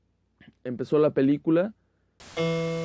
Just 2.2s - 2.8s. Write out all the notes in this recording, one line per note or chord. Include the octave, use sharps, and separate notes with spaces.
E3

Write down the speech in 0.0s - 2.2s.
empezó la película,